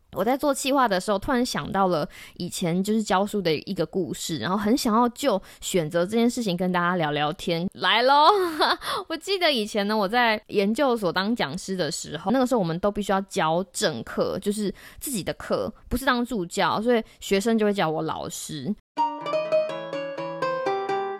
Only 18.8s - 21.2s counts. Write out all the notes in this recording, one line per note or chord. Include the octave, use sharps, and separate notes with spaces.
D4 A#5
E3
D5
D#5
A3
D#5
E3 C#5
D4 C#5
E3 C#5
B3 C5
B2 G4
G#3 G4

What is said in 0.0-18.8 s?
我在做企划的时候，突然想到了以前就是教书的一个故事，然后很想要就选择这件事情跟大家聊聊天。来喽！我记得以前呢，我在研究所当讲师的时候，那个时候我们都必须要教正课，就是自己的课，不是当助教，所以学生就会叫我老师。